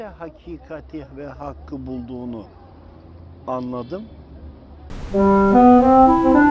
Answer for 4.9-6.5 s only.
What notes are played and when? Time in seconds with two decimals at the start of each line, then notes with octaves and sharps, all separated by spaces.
5.13 G3
5.53 B3
5.80 C4
6.07 E4
6.23 C4
6.34 D4